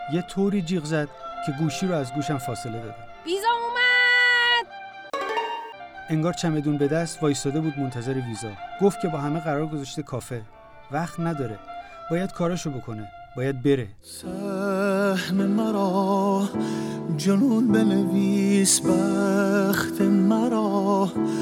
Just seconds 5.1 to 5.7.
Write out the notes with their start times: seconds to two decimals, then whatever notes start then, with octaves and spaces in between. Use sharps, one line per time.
5.13 C#5
5.21 G4
5.29 A4
5.37 A#5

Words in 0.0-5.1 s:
یه طوری جیغ زد که گوشی رو از گوشم فاصله دادم. ویزا اومد!